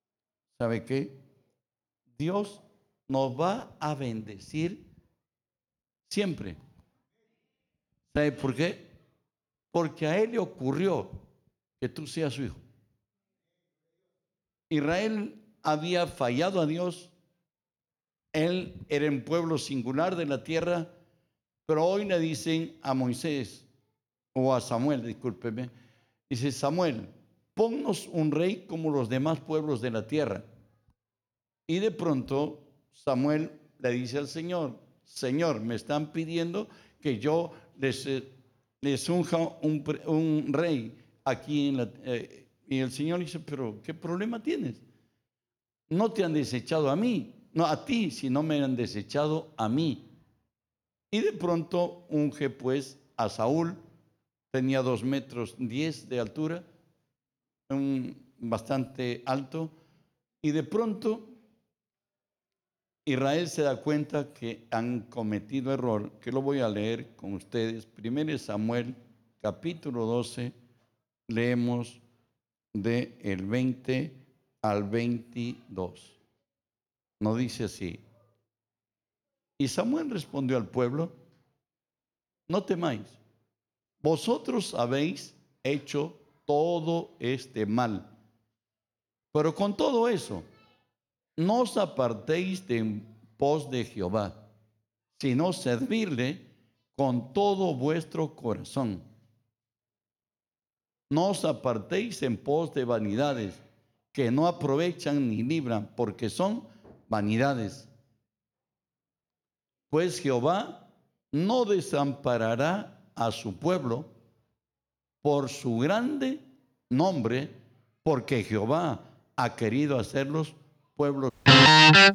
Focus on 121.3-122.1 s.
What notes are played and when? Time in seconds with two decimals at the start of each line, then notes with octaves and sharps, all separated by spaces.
121.48 C#3 C4
121.66 D#3 A#5
121.95 G3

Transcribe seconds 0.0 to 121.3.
¿Sabe qué? Dios nos va a bendecir siempre. ¿Sabe por qué? Porque a Él le ocurrió que tú seas su hijo. Israel había fallado a Dios. Él era un pueblo singular de la tierra, pero hoy le dicen a Moisés o a Samuel, discúlpeme, dice Samuel, ponnos un rey como los demás pueblos de la tierra. Y de pronto Samuel le dice al Señor, Señor, me están pidiendo que yo les, eh, unja un rey aquí en la... eh, y el Señor dice, pero ¿qué problema tienes? No te han desechado a mí, no a ti, sino me han desechado a mí. Y de pronto unge pues a Saúl, tenía dos metros diez de altura, un, bastante alto, y de pronto Israel se da cuenta que han cometido error, que lo voy a leer con ustedes. 1 Samuel, capítulo 12, leemos de el 20 al 22. Nos dice así. Y Samuel respondió al pueblo, no temáis, vosotros habéis hecho todo este mal, pero con todo eso, no os apartéis de en pos de Jehová, sino servirle con todo vuestro corazón. No os apartéis en pos de vanidades que no aprovechan ni libran, porque son vanidades. Pues Jehová no desamparará a su pueblo por su grande nombre, porque Jehová ha querido hacerlos pueblo